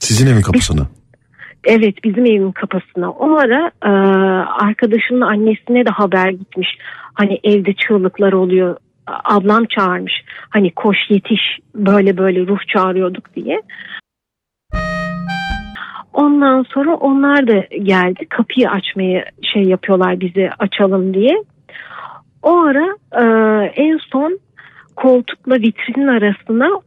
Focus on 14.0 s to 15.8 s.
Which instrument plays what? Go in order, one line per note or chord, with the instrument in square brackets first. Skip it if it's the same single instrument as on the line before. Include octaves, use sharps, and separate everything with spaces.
[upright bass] D3 F3 [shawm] D#5
[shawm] G5
[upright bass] G#3